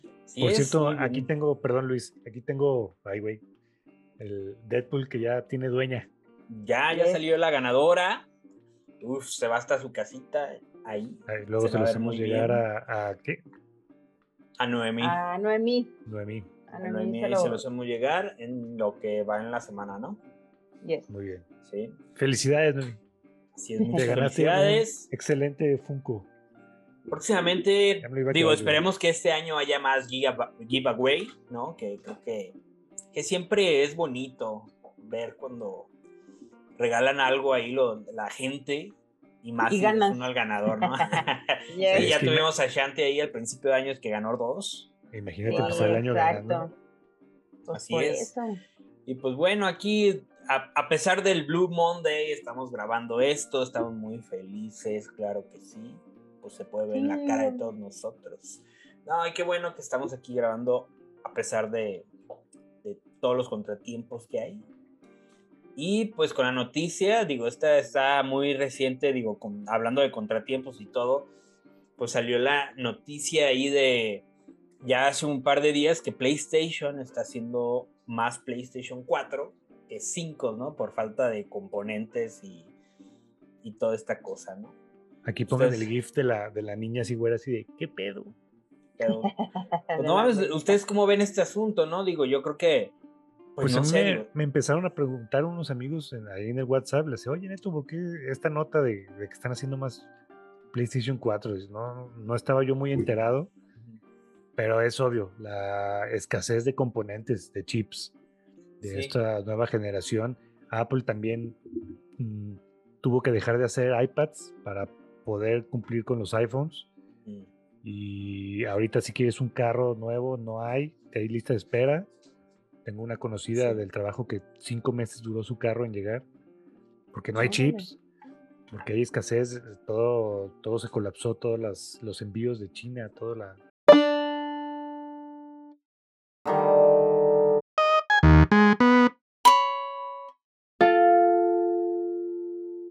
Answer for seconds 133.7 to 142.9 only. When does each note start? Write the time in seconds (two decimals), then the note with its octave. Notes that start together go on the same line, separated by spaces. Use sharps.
133.88 D4 D5
136.45 D3 D#3 G3
137.78 D#5
138.10 G#5
138.23 D#2
138.52 G#3
138.80 B3
139.45 C#5 B5
140.81 F4 A4 F5